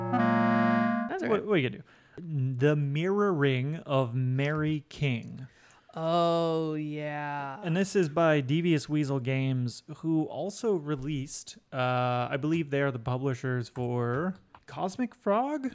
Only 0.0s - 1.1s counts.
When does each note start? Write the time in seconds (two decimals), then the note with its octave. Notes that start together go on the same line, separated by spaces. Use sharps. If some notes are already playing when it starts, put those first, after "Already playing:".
Already playing: A#2 F#3
0.13 B3
0.18 G#3 A#3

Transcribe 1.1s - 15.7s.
That's all what, right. what are you gonna do? The mirroring of Mary King. Oh yeah. And this is by Devious Weasel Games, who also released, uh, I believe they are the publishers for Cosmic Frog.